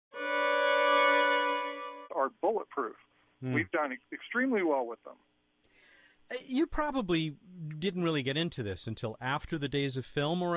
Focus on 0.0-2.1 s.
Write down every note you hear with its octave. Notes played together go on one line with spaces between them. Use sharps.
D4 B4 C#5 D5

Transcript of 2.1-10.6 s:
are bulletproof. Mm. We've done ex- extremely well with them. Uh, you probably didn't really get into this until after the days of film, or